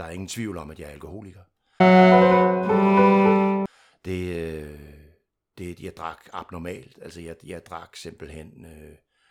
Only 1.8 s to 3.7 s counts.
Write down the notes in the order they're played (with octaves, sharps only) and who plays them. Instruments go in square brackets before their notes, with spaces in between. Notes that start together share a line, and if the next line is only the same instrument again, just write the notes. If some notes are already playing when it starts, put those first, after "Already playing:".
Already playing: [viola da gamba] F#3 [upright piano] E5 F#5
[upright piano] B4
C5
B4
[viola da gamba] G3 [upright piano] A4
[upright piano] B4
A4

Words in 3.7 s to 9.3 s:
Det, øh, det jeg drak abnormalt. Altså, jeg, jeg drak simpelthen, øh,